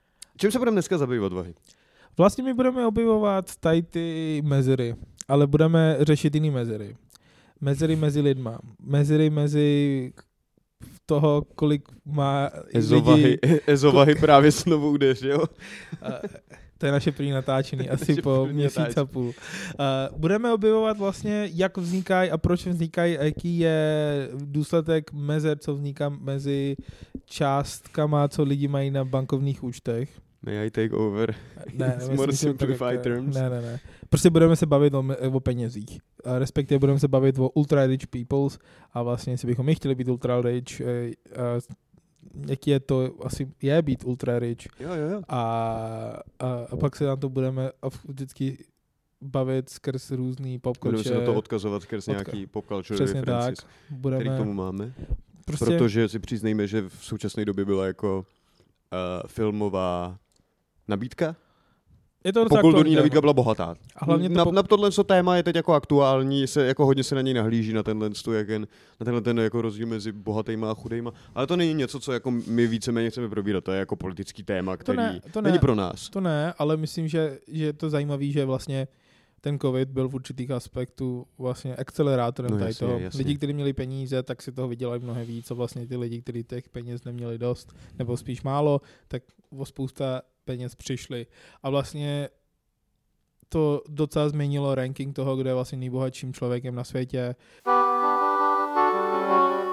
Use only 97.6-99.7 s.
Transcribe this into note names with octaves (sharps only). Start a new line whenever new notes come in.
B3 G4 B4
B3
D4
D4
D4
D4
F#4 A4
G3
C#4
F#4
G3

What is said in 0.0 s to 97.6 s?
čím se budeme dneska zabývat, Vahy? Vlastně my budeme objevovat tady ty mezery, ale budeme řešit jiný mezery. Mezery mezi lidma. Mezery mezi toho, kolik má Ezovahy, lidí... ezovahy právě znovu udeřil. To je naše první natáčení, asi po měsíc a půl. Uh, budeme objevovat vlastně, jak vznikají a proč vznikají, a jaký je důsledek mezer, co vzniká mezi částkama, co lidi mají na bankovních účtech. May I take over? Ne, It's more simplified jako- terms. Ne, ne, ne. Prostě budeme se bavit o, o penězích. A respektive budeme se bavit o ultra rich peoples a vlastně, jestli bychom my chtěli být ultra rich, eh, jaký je to, asi je být ultra rich, Jo, jo, jo. a, a, a pak se na to budeme a vždycky bavit skrz různý pop Budeme se na to odkazovat skrz Odka- nějaký pop culture Přesně tak. references, který k Budeme tomu máme. prostě, Protože si přiznejme, že v současné době byla jako uh, filmová nabídka. Je to docela aktuální nabídka byla bohatá. A hlavně to na, pop- na tohle co téma je teď jako aktuální, se, jako hodně se na něj nahlíží, na tenhle, tu, jak jen, na tenhle ten jako rozdíl mezi bohatýma a chudejma. Ale to není něco, co jako my víceméně chceme probírat, to je jako politický téma, který ne, to ne. není pro nás. To ne, ale myslím, že, že je to zajímavé, že vlastně ten covid byl v určitých aspektů vlastně akcelerátorem No tady jasně, toho. jasně. Lidi, kteří měli peníze, tak si toho vydělali mnohem víc a vlastně ty lidi, kteří těch peněz neměli dost, nebo spíš málo, tak o spousta peněz přišli. A vlastně to docela změnilo ranking toho, kdo je vlastně nejbohatším člověkem na světě